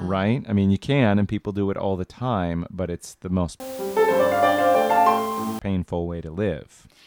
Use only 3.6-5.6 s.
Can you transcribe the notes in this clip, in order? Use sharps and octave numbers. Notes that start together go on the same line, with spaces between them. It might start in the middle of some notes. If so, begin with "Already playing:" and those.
Already playing: C4
G3
A4
G2 C5
D5
F5
D4 D5 G5
C5 F5
A3 D5 G5
F5 A5
A3 G5 C6
A2